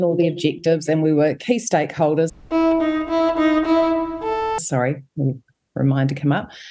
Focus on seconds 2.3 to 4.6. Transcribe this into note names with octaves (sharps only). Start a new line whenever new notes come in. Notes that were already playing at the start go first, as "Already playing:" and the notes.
E4
D#4
E4
D#4
E4
A4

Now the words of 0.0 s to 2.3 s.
all the objectives, and we were key stakeholders.